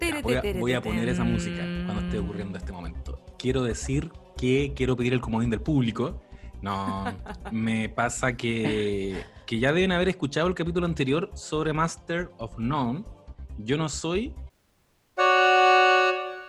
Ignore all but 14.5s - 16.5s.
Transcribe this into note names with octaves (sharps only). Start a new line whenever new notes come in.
F#4 C#5 D5 F#5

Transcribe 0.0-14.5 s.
voy, a, poner esa música cuando esté ocurriendo este momento. Quiero decir que quiero pedir el comodín del público. No, me pasa que, que ya deben haber escuchado el capítulo anterior sobre Master of None. Yo no soy